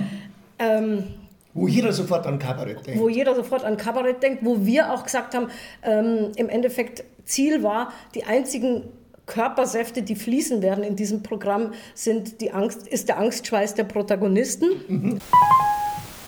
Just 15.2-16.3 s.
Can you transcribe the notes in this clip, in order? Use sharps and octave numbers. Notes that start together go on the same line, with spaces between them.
B5
G#5
C6
G#5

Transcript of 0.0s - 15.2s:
Ähm, Wo jeder sofort an Kabarett denkt. wo jeder sofort an Kabarett denkt, wo wir auch gesagt haben, ähm, im Endeffekt Ziel war, die einzigen Körpersäfte, die fließen werden in diesem Programm, sind die Angst, ist der Angstschweiß der Protagonisten.